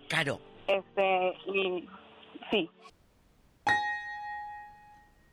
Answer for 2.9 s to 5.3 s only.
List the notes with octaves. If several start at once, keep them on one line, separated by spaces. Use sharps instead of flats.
G#5 A#6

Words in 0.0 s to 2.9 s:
Caro, Este y sí,